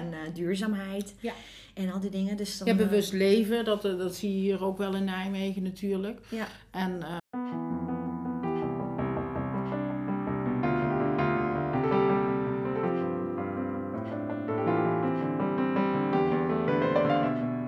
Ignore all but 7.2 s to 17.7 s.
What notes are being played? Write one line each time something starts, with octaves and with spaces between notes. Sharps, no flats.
B3
E3
F2
B3
B3
B3
E3 G4
C2
G3
C2
C2
C2
G3
D4
D4
G3
C2
B2
D2 F4
D2
G4
D3
D2 F4
D2
D2
C3 G4
A4
G3 G4
G3
C3
C3
C4
A4
F3 G4
G2
F3
G2 F4
C4
C4
A2
D4
D4
A2 A4
G4
E3 F4
G4
E3
C4
D3
G3
C4
G3
D3
E2 G4
E2
A3
D3 B4
D3 C5
D5
D3 F5
B2 E5
B2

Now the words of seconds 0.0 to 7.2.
en duurzaamheid Ja. en al die dingen. Dus dan, Ja, bewust leven, dat, dat zie je hier ook wel in Nijmegen natuurlijk. ja, En